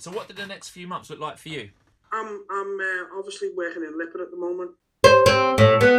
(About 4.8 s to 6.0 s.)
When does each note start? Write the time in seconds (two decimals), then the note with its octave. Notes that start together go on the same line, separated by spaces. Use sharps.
5.04 C5
5.26 C4
5.58 A2
5.81 B3